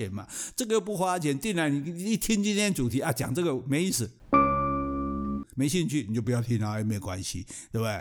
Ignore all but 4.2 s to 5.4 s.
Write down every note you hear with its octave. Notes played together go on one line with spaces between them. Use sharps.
C#2 C#4 D6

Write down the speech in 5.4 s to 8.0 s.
没兴趣你就不要听啊，也没关系，对不对？